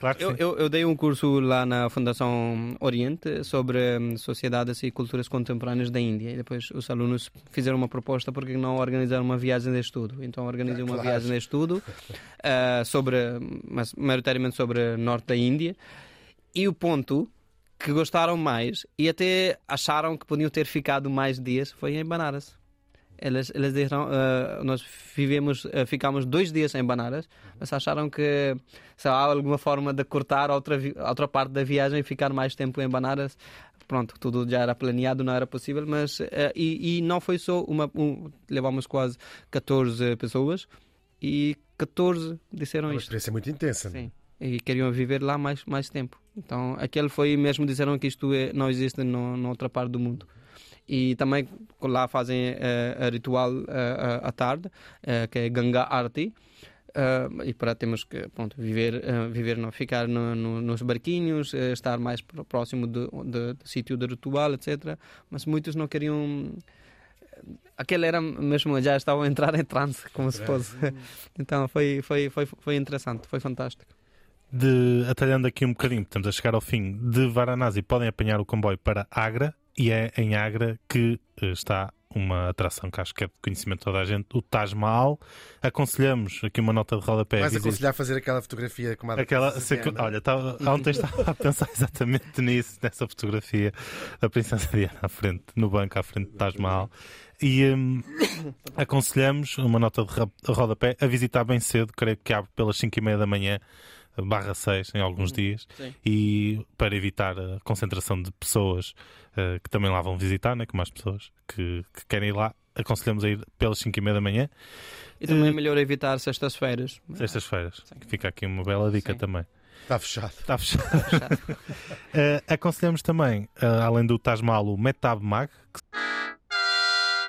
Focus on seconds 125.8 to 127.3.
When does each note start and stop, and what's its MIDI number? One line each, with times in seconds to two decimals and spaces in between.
125.93 126.28 58
125.93 126.28 62
125.93 126.28 64
125.93 126.28 68
126.52 127.24 67
126.52 127.24 71
126.52 127.24 77